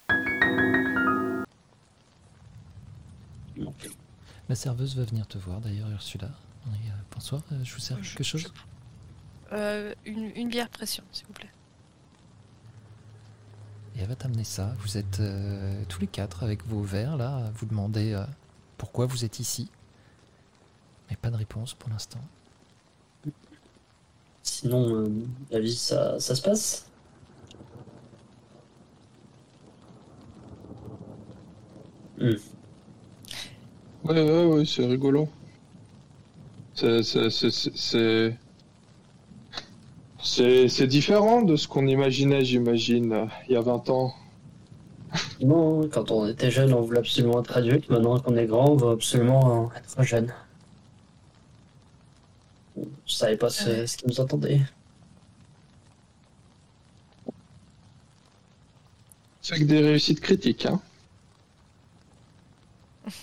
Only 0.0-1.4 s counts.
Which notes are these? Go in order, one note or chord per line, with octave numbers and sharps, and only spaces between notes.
G#6
C#7
A#6
G#6
A#6
G#6
F6
D#6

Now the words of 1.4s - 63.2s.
Donc, La serveuse va venir te voir d'ailleurs, Ursula. Et, euh, Bonsoir, euh, je vous sers quelque chose Euh, une, une bière pression, s'il vous plaît. Et elle va t'amener ça. Vous êtes euh, tous les quatre avec vos verres là, à vous demander euh, pourquoi vous êtes ici. Mais pas de réponse pour l'instant. Sinon, euh, la vie, ça, ça se passe Hmm. Ouais, ouais, ouais, c'est rigolo. C'est, c'est, c'est, différent de ce qu'on imaginait, j'imagine, il y a 20 ans. Non, quand on était jeune, on voulait absolument être adulte. Maintenant qu'on est grand, on veut absolument euh, être jeune. Je savais pas ce, ce qui nous attendait. C'est que des réussites critiques, hein.